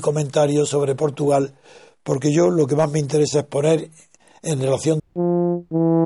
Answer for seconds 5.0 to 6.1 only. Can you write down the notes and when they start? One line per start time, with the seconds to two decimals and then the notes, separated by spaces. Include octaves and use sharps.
5.17 F3
5.72 E3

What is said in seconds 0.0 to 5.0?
comentarios sobre Portugal, porque yo lo que más me interesa es poner en relación